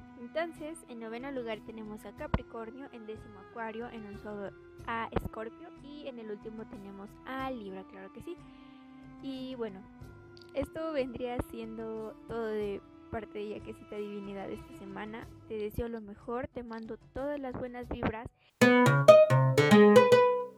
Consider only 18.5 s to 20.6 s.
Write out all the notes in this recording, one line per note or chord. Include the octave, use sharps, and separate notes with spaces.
B3
C#3
D#5
C3
D3
G#3
B4
B4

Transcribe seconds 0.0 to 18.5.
Entonces, en noveno lugar tenemos a Capricornio, en décimo Acuario, en solo a Escorpio y en el último tenemos a Libra, claro que sí. Y bueno, esto vendría siendo todo de parte de Yaquecita Divinidad esta semana. Te deseo lo mejor, te mando todas las buenas vibras